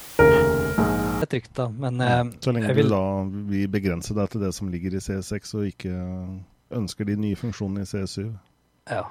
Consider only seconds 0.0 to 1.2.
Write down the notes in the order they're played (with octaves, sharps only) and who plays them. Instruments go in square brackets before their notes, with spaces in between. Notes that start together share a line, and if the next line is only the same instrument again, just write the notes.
[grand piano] F1 D#2 C#3 A#3 [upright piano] A#4
[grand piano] A#1 G#2 G#3